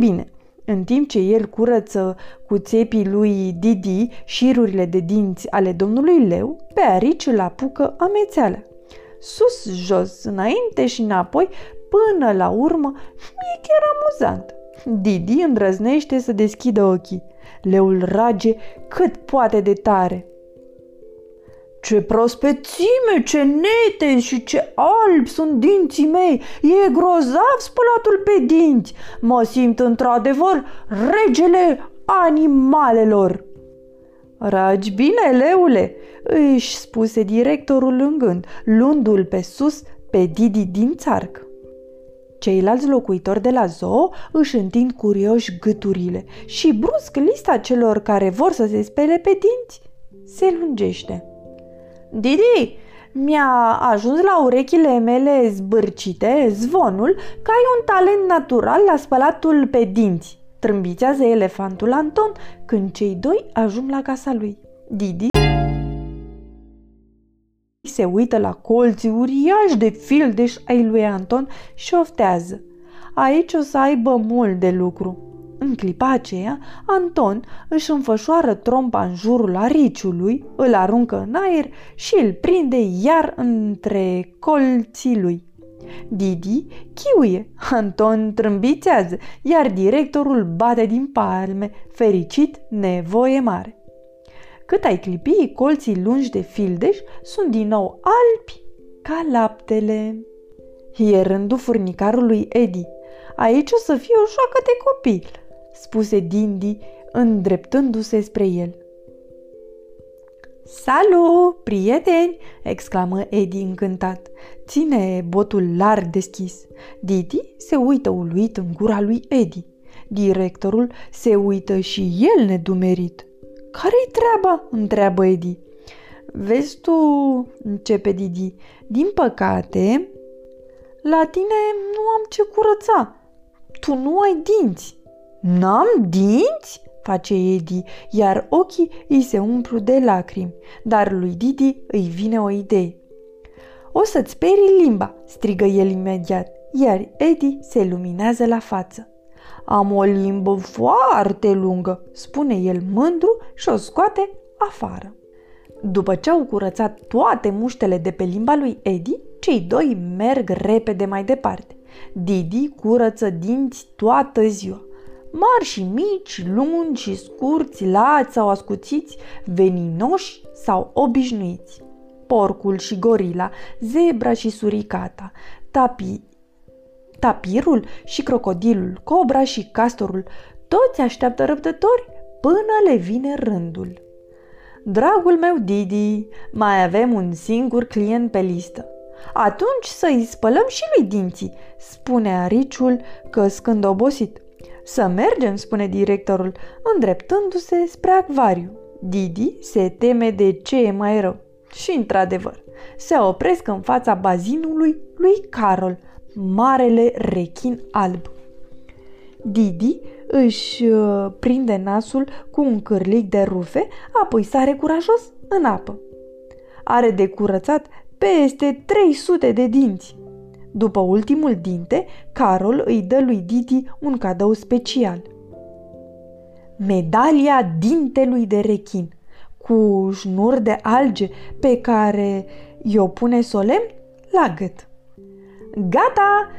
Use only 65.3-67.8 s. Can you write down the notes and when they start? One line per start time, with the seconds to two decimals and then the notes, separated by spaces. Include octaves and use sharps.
65.34 A1 D3 G#4 F5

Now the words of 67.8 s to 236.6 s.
se uită la colții uriași de fildeș ai lui Anton și oftează. Aici o să aibă mult de lucru. În clipa aceea, Anton își înfășoară trompa în jurul ariciului, îl aruncă în aer și îl prinde iar între colții lui. Didi chiuie, Anton trâmbițează, iar directorul bate din palme, fericit, nevoie mare. Cât ai clipi, colții lungi de fildeș sunt din nou albi ca laptele. E rândul furnicarului Edi. Aici o să fie o joacă de copil, spuse Dindi, îndreptându-se spre el. Salut, prieteni!" exclamă Edi încântat. Ține botul larg deschis. Didi se uită uluit în gura lui Edi. Directorul se uită și el nedumerit. Care-i treaba?" întreabă Edi. Vezi tu, începe Didi, din păcate, la tine nu am ce curăța. Tu nu ai dinți. N-am dinți? face Edi, iar ochii îi se umplu de lacrimi, dar lui Didi îi vine o idee. O să-ți perii limba, strigă el imediat, iar Edi se luminează la față. Am o limbă foarte lungă, spune el mândru și o scoate afară. După ce au curățat toate muștele de pe limba lui Edi, cei doi merg repede mai departe. Didi curăță dinți toată ziua. Mari și mici, lungi și scurți, lați sau ascuțiți, veninoși sau obișnuiți. Porcul și gorila, zebra și suricata, tapi, tapirul și crocodilul, cobra și castorul, toți așteaptă răbdători până le vine rândul. Dragul meu Didi, mai avem un singur client pe listă. Atunci să-i spălăm și lui dinții, spune ariciul căscând obosit. Să mergem, spune directorul, îndreptându-se spre acvariu. Didi se teme de ce e mai rău. Și într-adevăr, se opresc în fața bazinului lui Carol, marele rechin alb. Didi își uh, prinde nasul cu un cârlic de rufe, apoi sare curajos în apă. Are de curățat peste 300 de dinți. După ultimul dinte, Carol îi dă lui Didi un cadou special. Medalia dintelui de rechin, cu șnur de alge pe care i-o pune solemn la gât. Gata!"